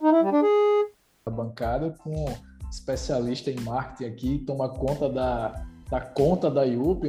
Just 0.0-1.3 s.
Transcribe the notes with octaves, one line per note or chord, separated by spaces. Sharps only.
D#4
E4
G3
D4
G#4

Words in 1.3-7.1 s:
a bancada com um especialista em marketing aqui, toma conta da, da conta da IUP,